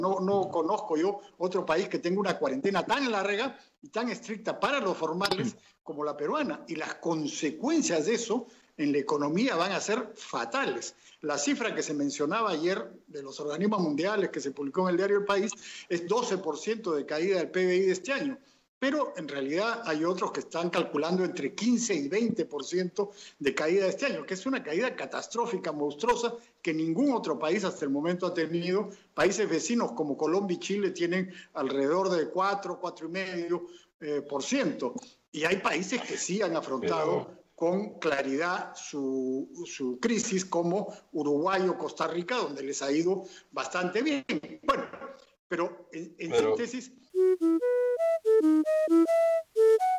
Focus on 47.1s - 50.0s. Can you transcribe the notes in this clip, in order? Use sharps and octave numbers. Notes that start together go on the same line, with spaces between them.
F#4
E4
B4
E5
A4
D#4
D#5
E4
E5
A4
F#5